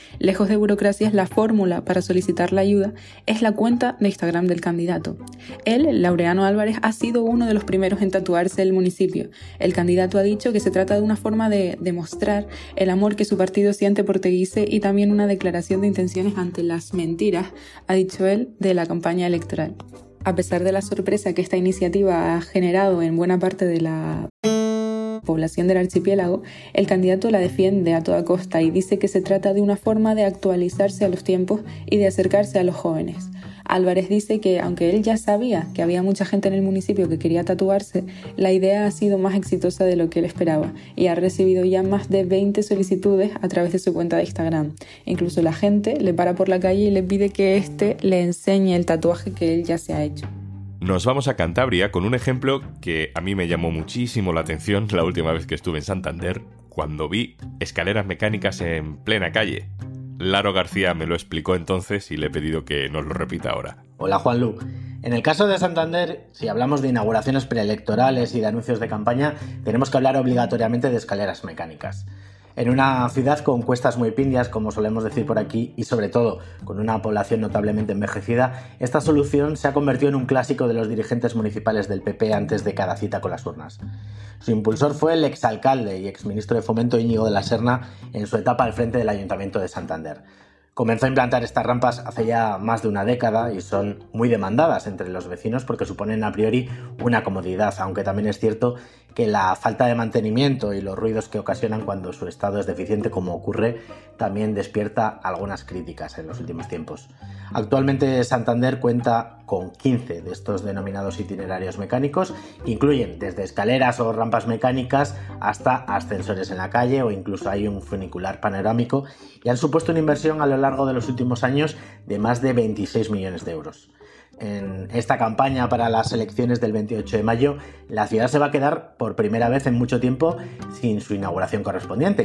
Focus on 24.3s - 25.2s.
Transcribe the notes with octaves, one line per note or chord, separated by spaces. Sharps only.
A3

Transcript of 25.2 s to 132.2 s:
población del archipiélago, el candidato la defiende a toda costa y dice que se trata de una forma de actualizarse a los tiempos y de acercarse a los jóvenes. Álvarez dice que, aunque él ya sabía que había mucha gente en el municipio que quería tatuarse, la idea ha sido más exitosa de lo que él esperaba y ha recibido ya más de 20 solicitudes a través de su cuenta de Instagram. Incluso la gente le para por la calle y le pide que éste le enseñe el tatuaje que él ya se ha hecho. Nos vamos a Cantabria con un ejemplo que a mí me llamó muchísimo la atención la última vez que estuve en Santander, cuando vi escaleras mecánicas en plena calle. Laro García me lo explicó entonces y le he pedido que nos lo repita ahora. Hola Juanlu. En el caso de Santander, si hablamos de inauguraciones preelectorales y de anuncios de campaña, tenemos que hablar obligatoriamente de escaleras mecánicas. En una ciudad con cuestas muy pindias, como solemos decir por aquí, y sobre todo con una población notablemente envejecida, esta solución se ha convertido en un clásico de los dirigentes municipales del PP antes de cada cita con las urnas. Su impulsor fue el exalcalde y exministro de Fomento Íñigo de la Serna en su etapa al frente del Ayuntamiento de Santander. Comenzó a implantar estas rampas hace ya más de una década y son muy demandadas entre los vecinos porque suponen a priori una comodidad, aunque también es cierto que la falta de mantenimiento y los ruidos que ocasionan cuando su estado es deficiente, como ocurre, también despierta algunas críticas en los últimos tiempos. Actualmente Santander cuenta con 15 de estos denominados itinerarios mecánicos, que incluyen desde escaleras o rampas mecánicas hasta ascensores en la calle o incluso hay un funicular panorámico y han supuesto una inversión a lo largo de los últimos años de más de 26 millones de euros en esta campaña para las elecciones del 28 de mayo, la ciudad se va a quedar por primera vez en mucho tiempo sin su inauguración correspondiente.